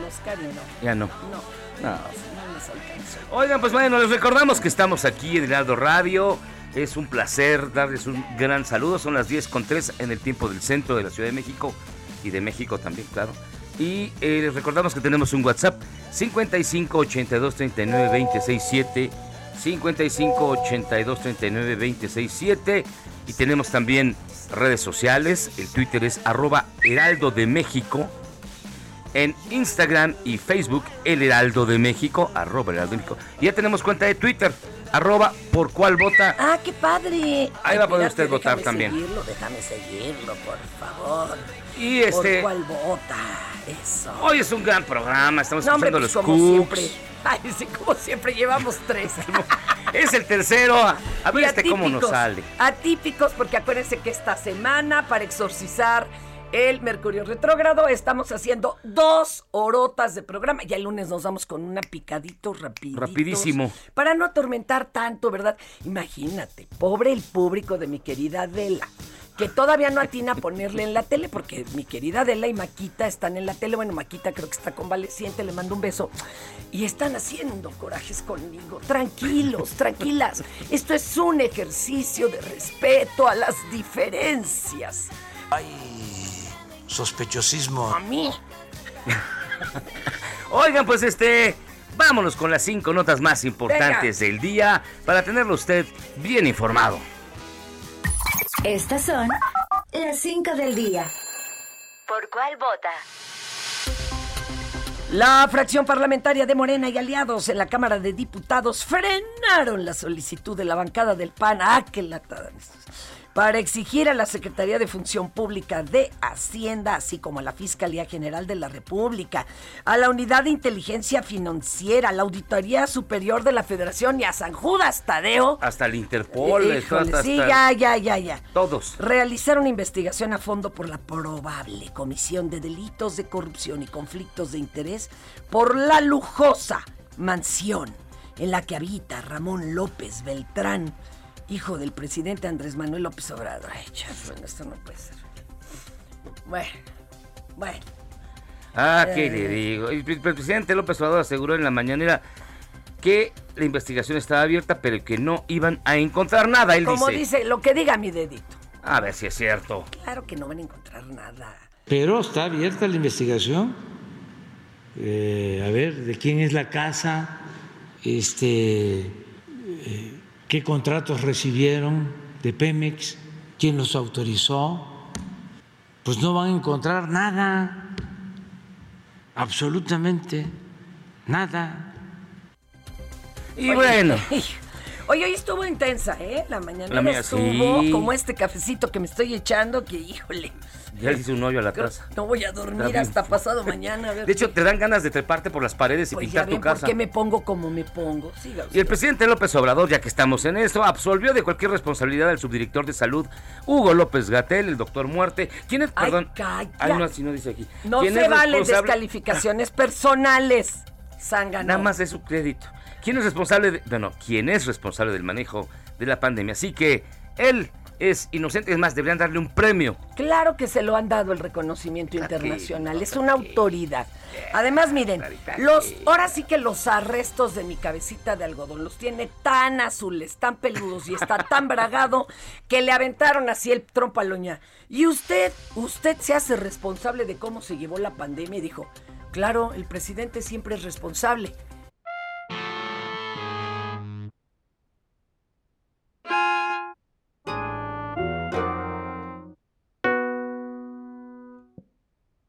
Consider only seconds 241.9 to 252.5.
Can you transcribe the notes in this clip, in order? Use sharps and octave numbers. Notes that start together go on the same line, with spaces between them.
F5
A2 F3 A4 C#5
G#2 G#4
F4 G#5
A1 G#3 D4 G#5 A#5
E2 F4 F#4 F5
F2 F#3 C4 D#4 A#4 D5 F#5 F#6
B3 F#4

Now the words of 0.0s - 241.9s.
Oscar y no. Ya no. No, No. no les alcanzó. Oigan, pues bueno, les recordamos que estamos aquí en Heraldo Radio. Es un placer darles un gran saludo. Son las 10 con 3 en el tiempo del centro de la Ciudad de México y de México también, claro. Y eh, les recordamos que tenemos un WhatsApp 55 82 39 26 7 55 82 39 26 7 y tenemos también redes sociales. El Twitter es arroba Heraldo de México. En Instagram y Facebook, El Heraldo de México, arroba Heraldo de México. Y ya tenemos cuenta de Twitter, arroba por cuál vota. Ah, qué padre. Ahí va a poder usted votar déjame también. Seguirlo, déjame seguirlo, por favor. Y este, ¿Por cuál vota? Eso. hoy es un gran programa, estamos No, hombre, escuchando pues los como Cooks. siempre. Ay, sí, como siempre llevamos tres. Es el tercero. A ver Y este cómo nos atípicos, sale. Atípicos, porque acuérdense que esta semana, para exorcizar el Mercurio retrógrado, estamos haciendo dos horotas de programa. Ya el lunes nos vamos con una picadito rapidito. Rapidísimo. Para no atormentar tanto, ¿verdad? Imagínate, pobre el público de mi querida Adela. que todavía no atina a ponerle en la tele, porque mi querida Adela y Maquita están en la tele. Bueno, Maquita creo que está convaleciente, le mando un beso. Y están haciendo corajes conmigo. Tranquilos, tranquilas. Esto es un ejercicio de respeto a las diferencias. Hay sospechosismo. A mí. Oigan, pues este, vámonos con las cinco notas más importantes del día para tenerlo usted bien informado. Estas son las 5 del día. ¿Por cuál vota? La fracción parlamentaria de Morena y aliados en la Cámara de Diputados frenaron la solicitud de la bancada del PAN. ¡Ah, qué latada! Para exigir a la Secretaría de Función Pública de Hacienda, así como a la Fiscalía General de la República, a la Unidad de Inteligencia Financiera, a la Auditoría Superior de la Federación y a San Judas Tadeo. Hasta el Interpol, Híjole, hasta- sí, ya, ya, ya, ya. Todos. Realizar una investigación a fondo por la probable comisión de delitos de corrupción y conflictos de interés por la lujosa mansión en la que habita Ramón López Beltrán, hijo del presidente Andrés Manuel López Obrador. Ay, chas, bueno, esto no puede ser. Bueno, bueno. Ah, ¿qué Eh. le digo? El pre- el presidente López Obrador aseguró en la mañanera que la investigación estaba abierta, pero que no iban a encontrar nada. Él Como dice. dice, lo que diga mi dedito. A ver si es cierto. Claro que no van a encontrar nada. Pero está abierta la investigación. Eh, a ver, ¿de quién es la casa? Este, eh, ¿Qué contratos recibieron de Pemex? ¿Quién los autorizó? Pues no van a encontrar nada. Absolutamente nada. Y bueno. Oye, hoy estuvo intensa, ¿eh? La mañana La estuvo sí. como este cafecito que me estoy echando, que híjole, Ya le hice un hoyo a la creo- taza. no voy a dormir Está bien. hasta pasado mañana. A ver De hecho, qué- te dan ganas de treparte por las paredes y pues ya pintar tu ven por casa. qué me pongo como me pongo. Siga Y usted. el presidente López Obrador, ya que estamos en esto, absolvió de cualquier responsabilidad al subdirector de salud, Hugo López Gatel, el doctor Muerte. ¿Quién es? Ay, Perdón. calla. Ay, no, así no dice aquí. No ¿Quién se valen responsable? descalificaciones personales. Zángano. Nada más de su crédito. ¿Quién es responsable de, bueno, quién es responsable del manejo de la pandemia? Así que él es inocente, es más, deberían darle un premio. Claro que se lo han dado el reconocimiento internacional, es una autoridad. Además, miren, los ahora sí que los arrestos de mi cabecita de algodón los tiene tan azules, tan peludos y está tan bragado que le aventaron así el trompo a loña. Y usted, usted se hace responsable de cómo se llevó la pandemia y dijo, claro, el presidente siempre es responsable.